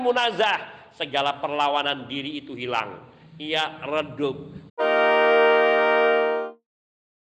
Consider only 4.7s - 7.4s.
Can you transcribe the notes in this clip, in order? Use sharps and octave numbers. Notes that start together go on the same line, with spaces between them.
A#3 D#4 F4 G4 A#4